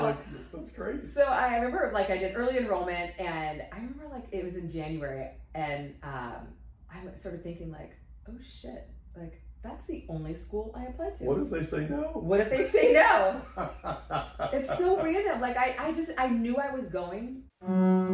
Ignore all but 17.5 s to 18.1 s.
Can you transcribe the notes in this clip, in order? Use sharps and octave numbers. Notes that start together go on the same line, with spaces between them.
F#3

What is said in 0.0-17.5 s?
Like, that's crazy. So I remember like I did early enrollment and I remember like it was in January and um, I started thinking like, oh shit, like that's the only school I applied to. What if they say no? What if they say no? It's so random. Like I, I just I knew I was going.